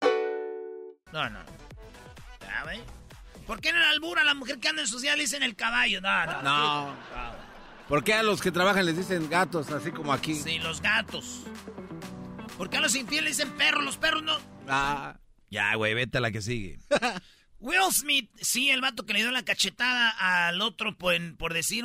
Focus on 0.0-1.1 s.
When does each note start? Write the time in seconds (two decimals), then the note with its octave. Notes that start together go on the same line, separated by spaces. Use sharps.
0.02 D4 F#4 A4 B4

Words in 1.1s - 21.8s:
No, no. Ya, ve. ¿Por qué en el albur a la mujer que anda en social le dicen el caballo? No, no. No. ¿Por qué a los que trabajan les dicen gatos, así como aquí? Sí, los gatos. ¿Por qué a los infieles dicen perros? Los perros no. Ah. Ya, güey, vete a la que sigue. Will Smith, sí, el vato que le dio la cachetada al otro por, por decir